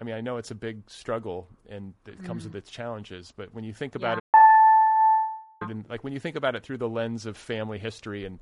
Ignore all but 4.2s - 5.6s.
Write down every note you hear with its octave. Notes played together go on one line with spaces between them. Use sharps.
A5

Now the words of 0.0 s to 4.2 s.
I mean, I know it's a big struggle and it comes with its challenges, but when you think about Mm-hmm.